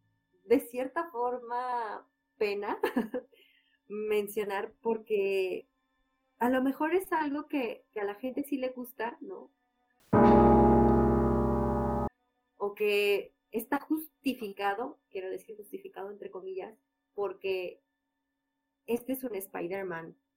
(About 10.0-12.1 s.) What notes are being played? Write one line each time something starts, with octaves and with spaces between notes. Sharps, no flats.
C2 A#2 G#3 D#4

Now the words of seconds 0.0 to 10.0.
de cierta forma, pena mencionar porque a lo mejor es algo que, que, a la gente sí le gusta, ¿no?